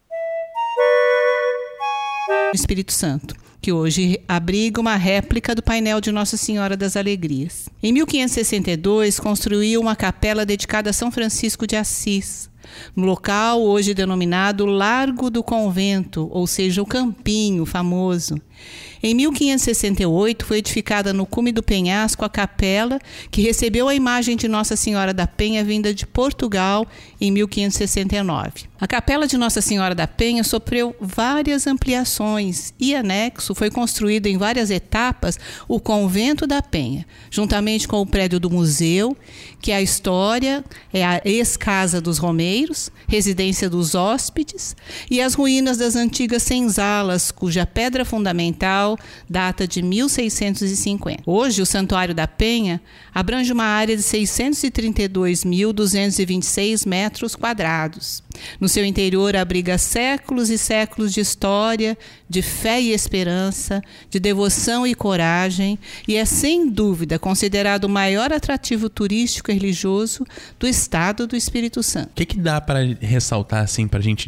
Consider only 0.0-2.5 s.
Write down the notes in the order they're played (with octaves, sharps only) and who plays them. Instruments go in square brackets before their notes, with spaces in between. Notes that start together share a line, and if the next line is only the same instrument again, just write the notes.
[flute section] E5
A#5
B4 D5 C#6
G#5 C#6
G4 D#5 G5 A5